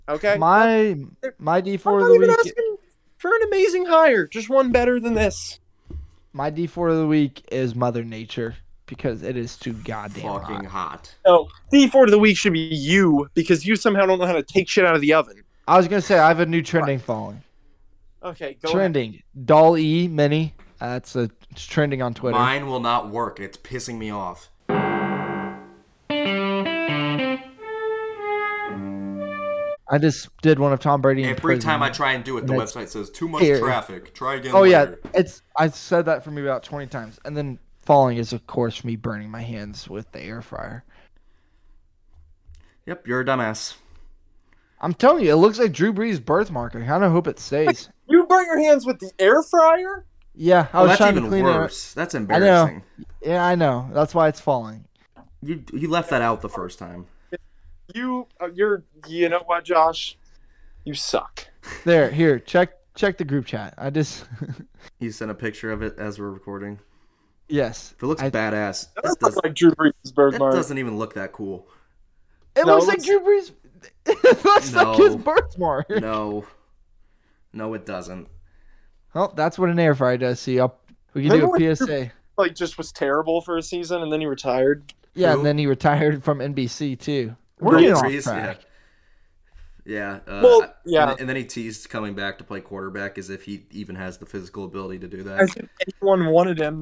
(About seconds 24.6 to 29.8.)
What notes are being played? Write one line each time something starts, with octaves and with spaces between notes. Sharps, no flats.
G1 C#2
D4
G3
E4
D3
C4
A4
G#4
G2
D5